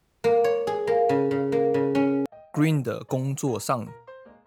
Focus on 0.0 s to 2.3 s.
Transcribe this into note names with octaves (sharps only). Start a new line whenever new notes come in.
A#3
C#5
G#4
A#3
C#3
C#3
A#3
C#3
C#4